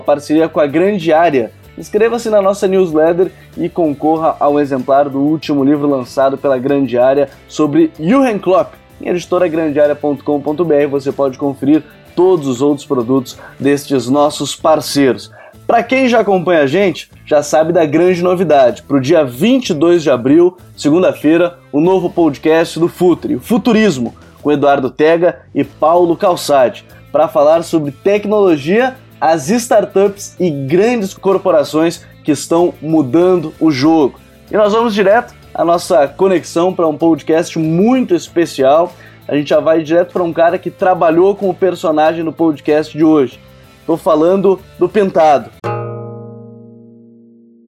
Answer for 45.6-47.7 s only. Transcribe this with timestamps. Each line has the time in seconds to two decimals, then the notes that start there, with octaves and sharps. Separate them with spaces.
45.64 A#2 G#3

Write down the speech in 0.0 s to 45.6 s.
parceria com a Grande Área. Inscreva-se na nossa newsletter e concorra ao exemplar do último livro lançado pela Grande Área sobre Jürgen Klopp. Em editoragrandearea.com.br você pode conferir todos os outros produtos destes nossos parceiros. Para quem já acompanha a gente, já sabe da grande novidade. Para o dia 22 de abril, segunda-feira, o novo podcast do Futre, o Futurismo, com Eduardo Tega e Paulo Calçade para falar sobre tecnologia, as startups e grandes corporações que estão mudando o jogo. E nós vamos direto à nossa conexão para um podcast muito especial. A gente já vai direto para um cara que trabalhou com o personagem no podcast de hoje. Estou falando do Pintado,